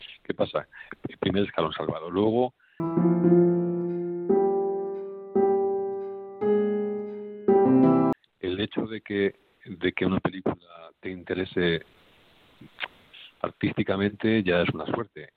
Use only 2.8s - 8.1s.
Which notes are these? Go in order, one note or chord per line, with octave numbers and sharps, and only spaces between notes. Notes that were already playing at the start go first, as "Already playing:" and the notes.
Already playing: E3 E4
F3 F4
F3 F4
G3 G4
G3 G4
G#3 G#4
G3 G4
C3 C4
E3 E4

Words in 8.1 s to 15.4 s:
el hecho de que, de que una película te interese artísticamente ya es una suerte.